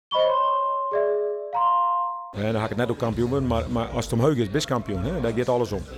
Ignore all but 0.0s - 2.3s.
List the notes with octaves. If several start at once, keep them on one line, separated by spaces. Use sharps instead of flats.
C5 D#5 B5 C#6 G7
C#5 C6
G#4 D5 E5
F5 A#5 C6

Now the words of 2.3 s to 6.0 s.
En dan ga ik het net ook kampioen worden. Maar, maar als het omheug is, best kampioen. Hè. Daar gaat alles om.